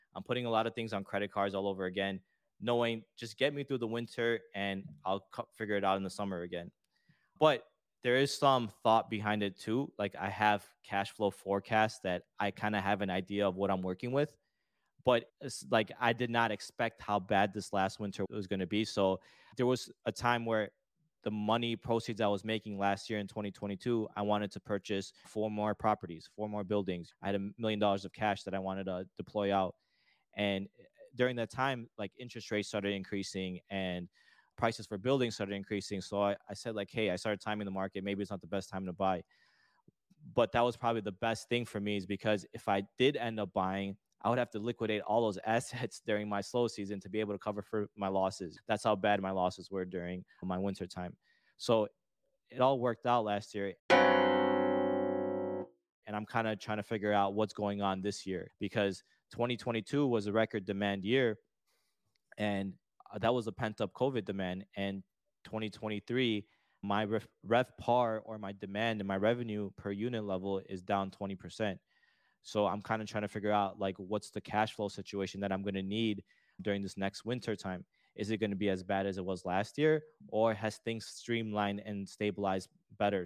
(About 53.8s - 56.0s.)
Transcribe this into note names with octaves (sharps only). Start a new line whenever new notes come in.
G2 F#3 C4 C#4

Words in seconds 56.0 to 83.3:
And I'm kind of trying to figure out what's going on this year because 2022 was a record demand year. And Uh, that was a pent up COVID demand. And 2023, my ref, RevPAR or my demand and my revenue per unit level is down 20%. So I'm kind of trying to figure out like what's the cash flow situation that I'm going to need during this next winter time. Is it going to be as bad as it was last year, or has things streamlined and stabilized better?